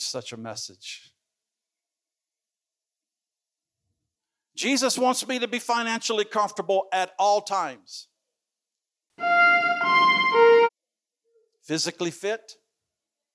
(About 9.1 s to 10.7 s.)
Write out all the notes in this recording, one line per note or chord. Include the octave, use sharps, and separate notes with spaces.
F5
C6
A#4